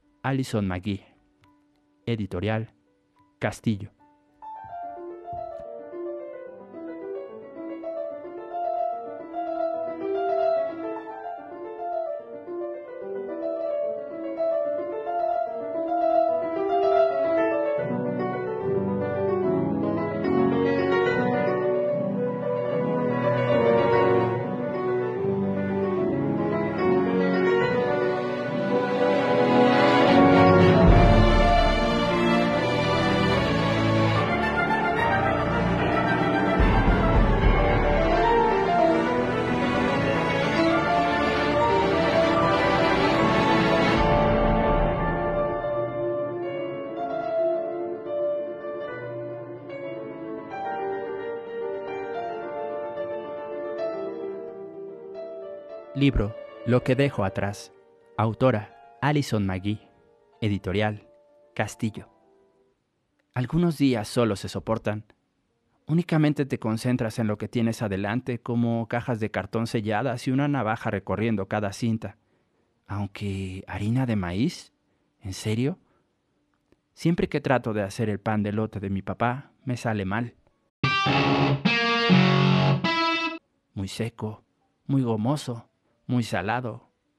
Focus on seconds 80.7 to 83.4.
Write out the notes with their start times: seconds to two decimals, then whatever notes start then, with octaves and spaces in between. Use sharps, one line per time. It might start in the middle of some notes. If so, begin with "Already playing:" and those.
80.84 G4
81.07 D2 C#3
81.65 A#3
82.09 C#3 F#3
82.84 E4 E5